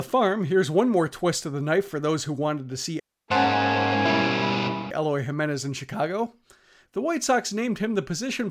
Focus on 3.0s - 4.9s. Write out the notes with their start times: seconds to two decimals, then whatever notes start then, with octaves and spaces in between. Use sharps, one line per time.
3.31 G#2 A#3 C#4 C5 F#5 A5
4.06 B2 G3 E4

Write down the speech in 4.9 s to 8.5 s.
Eloy Jimenez in Chicago. The White Sox named him the position